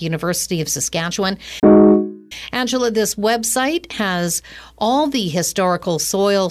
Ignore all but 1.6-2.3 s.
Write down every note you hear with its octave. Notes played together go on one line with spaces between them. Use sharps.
G#3 D#4 F#4